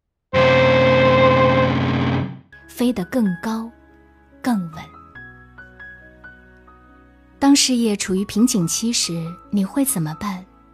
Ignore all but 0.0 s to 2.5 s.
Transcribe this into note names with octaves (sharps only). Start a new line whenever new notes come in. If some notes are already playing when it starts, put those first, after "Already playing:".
F#2 C3 C5